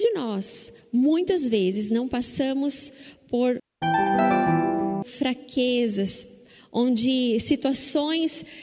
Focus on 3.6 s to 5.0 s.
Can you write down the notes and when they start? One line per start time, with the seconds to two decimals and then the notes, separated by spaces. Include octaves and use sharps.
3.82 E3 G5
3.94 G3 A5
4.06 G5
4.14 B3 E5
4.30 F4 D5
4.46 E3
4.63 G3
4.79 G3